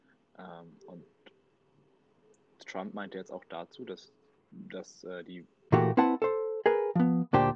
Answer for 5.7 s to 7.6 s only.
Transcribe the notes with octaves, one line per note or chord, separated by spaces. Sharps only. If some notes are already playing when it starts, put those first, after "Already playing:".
A#2 E3 A3 A#3 F#4 G4
C4 E4 B4 F#5 A5
A4 C5
G#4 A#4 B4
F3 B3
D2 A#2 D4 G4 C5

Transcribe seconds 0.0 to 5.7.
Ähm, und Trump meinte jetzt auch dazu, dass, dass äh, die